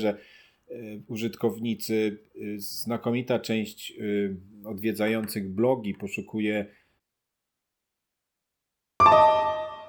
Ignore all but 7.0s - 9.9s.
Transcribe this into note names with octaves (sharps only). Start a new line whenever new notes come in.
D6
A5
D#5